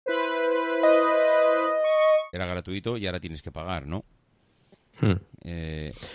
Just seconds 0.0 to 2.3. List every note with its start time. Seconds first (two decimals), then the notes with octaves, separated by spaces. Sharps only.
0.06 E4 B4 C5
0.83 D#5
1.84 C#6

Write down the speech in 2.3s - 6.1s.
era gratuito y ahora tienes que pagar, ¿no? Hmm. Eh,